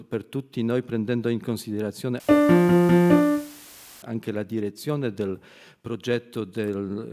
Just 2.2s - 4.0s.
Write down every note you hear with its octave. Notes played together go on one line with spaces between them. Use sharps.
D4
F3
F3
F3
D4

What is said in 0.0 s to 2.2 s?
per, tutti noi, prendendo in considerazione